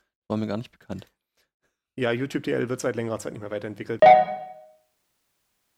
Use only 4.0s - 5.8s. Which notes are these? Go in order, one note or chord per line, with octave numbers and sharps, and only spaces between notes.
D#5 F#5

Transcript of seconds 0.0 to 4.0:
war mir gar nicht bekannt. Ja, YouTube DL wird seit längerer Zeit nicht mehr weiterentwickelt.